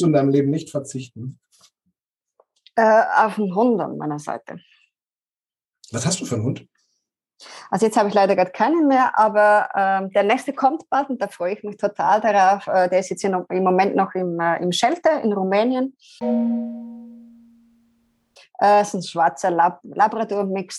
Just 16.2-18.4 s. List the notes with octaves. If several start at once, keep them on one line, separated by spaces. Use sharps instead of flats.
A#3 B4 C5 D#5 F#5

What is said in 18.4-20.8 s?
Äh, ist ein schwarzer Lab Labrador-Mix,